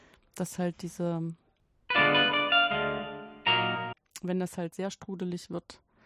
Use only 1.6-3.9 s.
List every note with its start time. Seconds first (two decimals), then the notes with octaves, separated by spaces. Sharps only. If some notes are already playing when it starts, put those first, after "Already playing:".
1.90 B4
1.95 D3 G#3 B3 D4 F4 D5
2.15 B4
2.33 D5
2.52 F5
2.71 D2 D3 G#3
3.46 A#2 F#3 A#3 D#4 A#5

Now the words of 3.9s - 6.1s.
wenn das halt sehr strudelig wird,